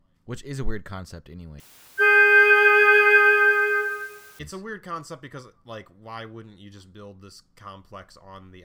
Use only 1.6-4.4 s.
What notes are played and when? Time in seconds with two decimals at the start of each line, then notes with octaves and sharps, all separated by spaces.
1.98 G#4 G6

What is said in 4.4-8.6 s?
it's a weird concept because like why wouldn't you just build this complex on the